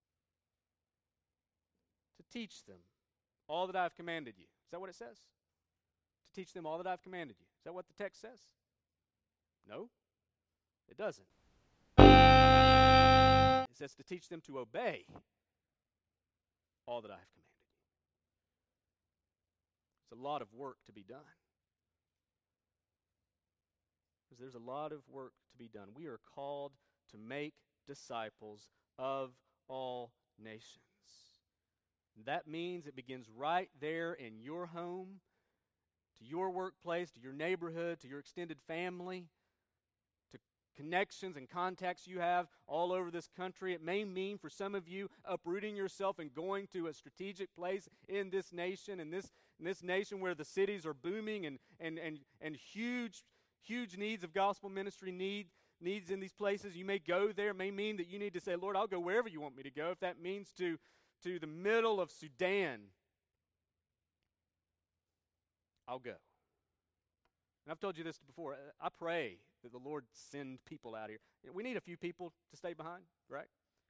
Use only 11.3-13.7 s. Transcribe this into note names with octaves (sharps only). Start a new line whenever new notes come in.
G1 C4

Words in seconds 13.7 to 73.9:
It says to teach them to obey all that I have commanded you. It's a lot of work to be done. Because there's a lot of work to be done. We are called to make disciples of all nations. That means it begins right there in your home, to your workplace, to your neighborhood, to your extended family, to connections and contacts you have all over this country. It may mean for some of you uprooting yourself and going to a strategic place in this nation, in this, in this nation where the cities are booming and, and, and, and huge, huge needs of gospel ministry need needs in these places. You may go there. May mean that you need to say, Lord, I'll go wherever you want me to go. If that means to, to the middle of Sudan, I'll go. And I've told you this before. I pray that the Lord send people out here. We need a few people to stay behind, right?